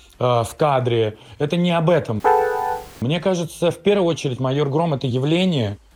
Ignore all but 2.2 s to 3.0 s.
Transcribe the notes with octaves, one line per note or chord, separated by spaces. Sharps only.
G#4 A4 B4 F#5 G5 A5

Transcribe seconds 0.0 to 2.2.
в кадре. Это не об этом.